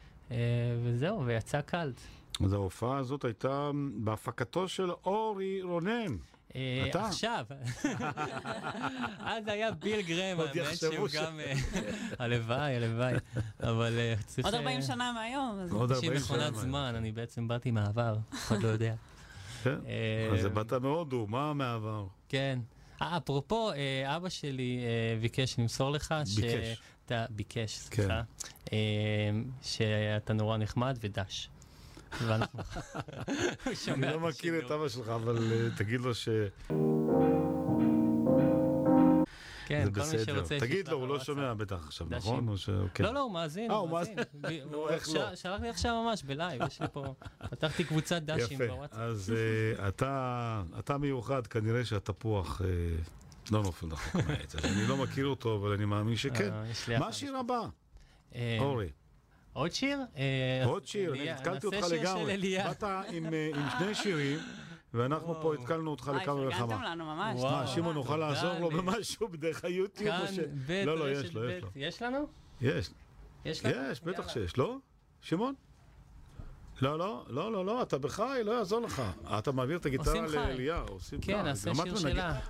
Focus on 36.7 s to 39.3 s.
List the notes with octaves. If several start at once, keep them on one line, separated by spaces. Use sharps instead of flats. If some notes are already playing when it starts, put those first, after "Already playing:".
Already playing: D#2 D#3 G3
F2 D#3 C4 F4 A#4
A#1 A#2 F3 D#4
G1 F2 F3 D#4 C5
F2 F3 C4 D#4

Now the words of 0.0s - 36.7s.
אה, וזהו, ויצא קאלט. אז ההופעה הזאת הייתה בהפקתו של אורי רונן. אה, אתה? עכשיו. אז היה ביל גרם, האמת שהוא גם... אה, הלוואי, הלוואי. אבל אה, צריך... עוד אה, 40 שנה מהיום. עוד יש לי 40 שנה מכונת. זמן, אני בעצם באתי מהעבר, אף אחד לא יודע. כן, אז באת מהודו, מה מהעבר? כן. אפרופו, אבא שלי ביקש למסור לך. ביקש. אתה- ביקש, סליחה. אה, שאתה נורא נחמד ודש. אני לא מכיר את אבא שלך, אבל אה, תגיד לו ש...